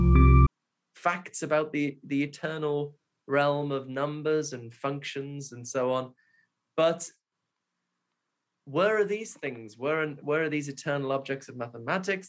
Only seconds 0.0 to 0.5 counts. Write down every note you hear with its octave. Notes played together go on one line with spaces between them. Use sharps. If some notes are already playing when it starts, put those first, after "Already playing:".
Already playing: C2 F3 D6
C3 D6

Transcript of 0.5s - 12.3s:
facts about the the eternal realm of numbers and functions and so on. But where are these things? Where are, where are these eternal objects of mathematics?